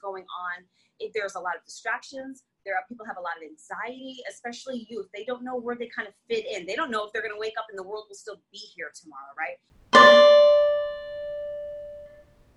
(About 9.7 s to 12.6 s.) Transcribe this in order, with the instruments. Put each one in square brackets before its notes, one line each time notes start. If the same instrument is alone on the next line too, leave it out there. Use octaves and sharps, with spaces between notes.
[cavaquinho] D5 C6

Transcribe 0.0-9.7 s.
going on, it, there's a lot of distractions, there are people have a lot of anxiety, especially youth. They don't know where they kind of fit in. They don't know if they're going to wake up and the world will still be here tomorrow, right?